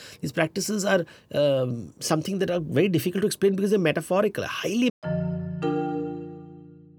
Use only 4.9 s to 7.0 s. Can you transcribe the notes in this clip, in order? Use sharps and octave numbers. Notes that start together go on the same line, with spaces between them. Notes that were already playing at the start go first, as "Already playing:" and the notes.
F#2 D3 F3 D#5
D4 F4 A#4 G5